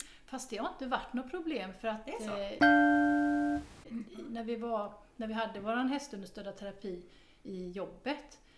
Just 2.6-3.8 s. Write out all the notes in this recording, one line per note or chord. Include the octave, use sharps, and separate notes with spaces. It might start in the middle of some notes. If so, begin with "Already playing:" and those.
D4 F5 G6